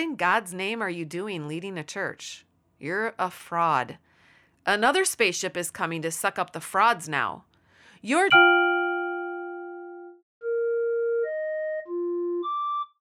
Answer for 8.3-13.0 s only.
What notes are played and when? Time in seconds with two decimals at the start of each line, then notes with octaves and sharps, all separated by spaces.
8.31 F4 F5 G5 F6 D7 F#7
10.43 A#4
11.25 D#5
11.88 F4
12.43 D6